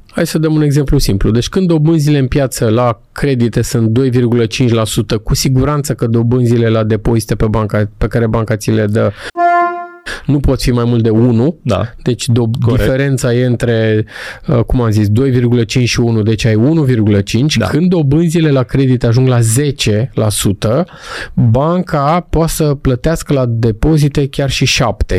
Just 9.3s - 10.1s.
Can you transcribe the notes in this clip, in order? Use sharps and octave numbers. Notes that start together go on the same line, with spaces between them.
F4